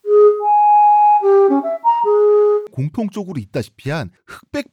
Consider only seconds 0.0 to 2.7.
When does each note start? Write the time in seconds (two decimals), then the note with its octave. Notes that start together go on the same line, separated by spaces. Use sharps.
0.06 G#4
0.41 G#5
1.22 G4
1.50 C#4
1.63 E5
1.84 A#5
2.05 G#4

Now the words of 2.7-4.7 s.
공통적으로 있다시피한 흑백